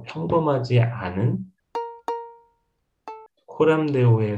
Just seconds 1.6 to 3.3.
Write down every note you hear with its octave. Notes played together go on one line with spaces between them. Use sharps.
A#4
A#4
A4